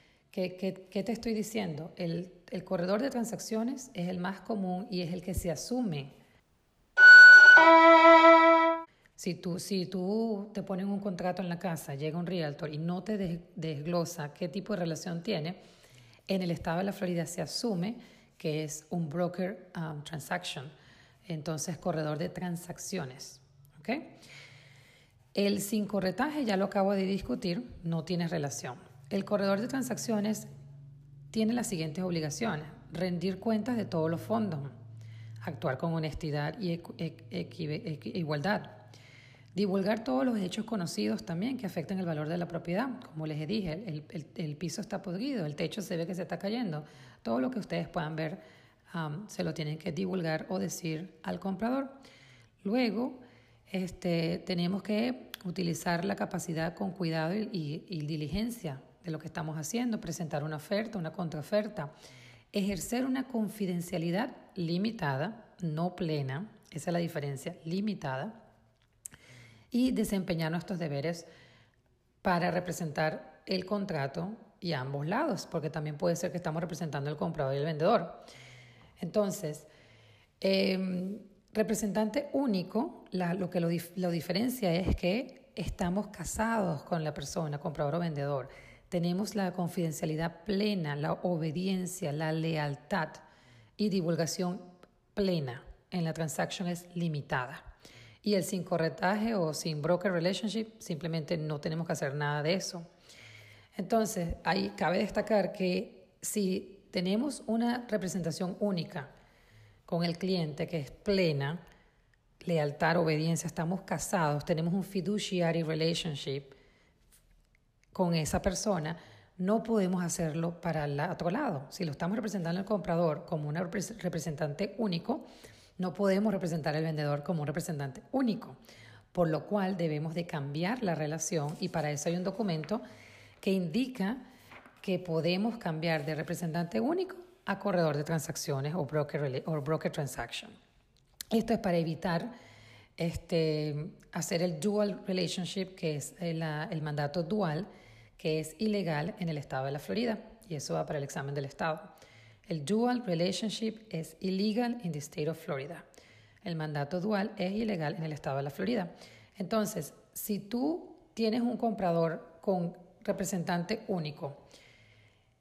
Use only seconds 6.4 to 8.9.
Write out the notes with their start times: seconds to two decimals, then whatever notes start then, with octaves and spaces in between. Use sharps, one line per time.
7.00 F#6
7.60 E4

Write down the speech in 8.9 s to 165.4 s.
si tú, si tú te pones un contrato en la casa, llega un realtor y no te desglosa qué tipo de relación tiene, en el estado de la Florida se asume que es un broker um, transaction, entonces corredor de transacciones. ¿okay? El sin corretaje, ya lo acabo de discutir, no tiene relación. El corredor de transacciones tiene las siguientes obligaciones. Rendir cuentas de todos los fondos, actuar con honestidad y igualdad, Divulgar todos los hechos conocidos también que afectan el valor de la propiedad. Como les dije, el, piso está podrido, el techo se ve que se está cayendo. Todo lo que ustedes puedan ver se lo tienen que divulgar o decir al comprador. Luego, este, tenemos que utilizar la capacidad con cuidado y, diligencia de lo que estamos haciendo, presentar una oferta, una contraoferta, ejercer una confidencialidad limitada, no plena, esa es la diferencia, limitada y desempeñar nuestros deberes para representar el contrato y a ambos lados, porque también puede ser que estamos representando el comprador y el vendedor. Entonces, em, representante único, lo que lo, lo diferencia es que estamos casados con la persona, comprador o vendedor. Tenemos la confidencialidad plena, la obediencia, la lealtad y divulgación plena. En la transacción es limitada. Y el sin corretaje o sin broker relationship, simplemente no tenemos que hacer nada de eso. Entonces, ahí cabe destacar que si tenemos una representación única con el cliente que es plena, lealtad, obediencia, estamos casados, tenemos un fiduciary relationship con esa persona, no podemos hacerlo para el otro lado. Si lo estamos representando al comprador como un representante único, no podemos representar al vendedor como un representante único, por lo cual debemos de cambiar la relación y para eso hay un documento que indica que podemos cambiar de representante único a corredor de transacciones o broker, o broker transaction. Esto es para evitar este, hacer el dual relationship, que es el, mandato dual, que es ilegal en el estado de la Florida, y eso va para el examen del estado. El dual relationship es illegal in the state of Florida. El mandato dual es ilegal en el estado de la Florida. Entonces, si tú tienes un comprador con representante único